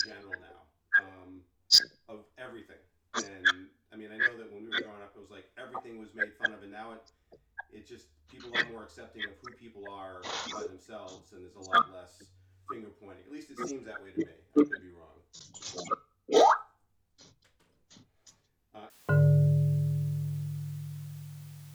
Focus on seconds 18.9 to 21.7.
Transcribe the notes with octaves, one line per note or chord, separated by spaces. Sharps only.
G#2 D3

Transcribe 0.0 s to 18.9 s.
general now um, of everything. And I mean, I know that when we were growing up, it was like everything was made fun of, and now it it just people are more accepting of who people are by themselves, and there's a lot less finger pointing. At least it seems that way to me. I could be wrong. Uh,